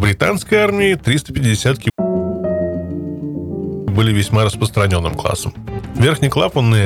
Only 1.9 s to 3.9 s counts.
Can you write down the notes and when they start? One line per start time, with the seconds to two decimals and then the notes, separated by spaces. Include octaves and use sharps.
1.98 F#3 E5
2.14 F2
2.29 F#3
2.44 F2 D#5
2.60 F2
2.74 F2
2.89 D3
3.05 D3
3.21 D3
3.35 F2
3.51 G3
3.66 D3